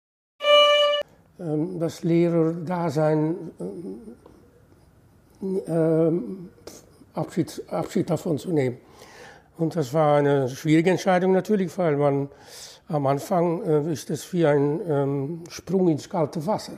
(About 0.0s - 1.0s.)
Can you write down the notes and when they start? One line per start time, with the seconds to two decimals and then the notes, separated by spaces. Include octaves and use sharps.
0.44 D5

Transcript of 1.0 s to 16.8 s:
ähm, das Lehrerdasein ähm, Abschied, Abschied davon zu nehmen. Und das war eine schwierige Entscheidung natürlich, weil man am Anfang äh, ist es wie ein ähm, Sprung ins kalte Wasser.